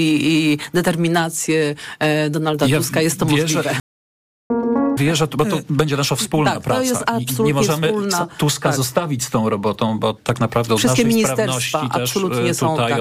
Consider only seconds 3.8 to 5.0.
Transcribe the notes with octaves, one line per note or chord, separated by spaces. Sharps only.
A#3
A#3
C#4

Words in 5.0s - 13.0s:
Wierzę, bo to będzie nasza wspólna Tak, to praca. jest I absolutnie nie możemy wspólna- Tuska tak. zostawić z tą robotą, bo tak naprawdę od Wszystkie naszej ministerstwa sprawności też absolutnie e, są, tutaj tak.